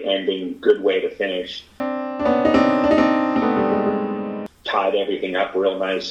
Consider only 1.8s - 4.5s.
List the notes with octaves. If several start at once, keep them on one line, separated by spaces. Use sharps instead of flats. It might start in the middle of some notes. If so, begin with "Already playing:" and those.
Already playing: C4 D4
D4
B3 C#4
D#4
C4 D4
D4
D#4
C4 D4
C4
A3 B3
G3 A3
G#3
G#3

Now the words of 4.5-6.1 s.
Tied everything up real nice,